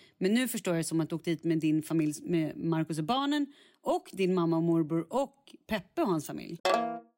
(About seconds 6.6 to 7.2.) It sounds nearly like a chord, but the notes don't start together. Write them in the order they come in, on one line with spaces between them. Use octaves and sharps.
F#3 E3 A#3